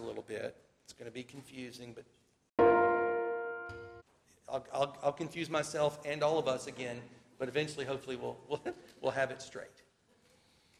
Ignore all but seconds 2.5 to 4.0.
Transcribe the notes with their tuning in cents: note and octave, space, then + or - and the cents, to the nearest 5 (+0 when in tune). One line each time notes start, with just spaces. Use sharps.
F4 +0 A#4 +0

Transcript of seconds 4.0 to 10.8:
I'll, I'll, I'll confuse myself and all of us again, but eventually, hopefully, we'll, we'll, we'll have it straight.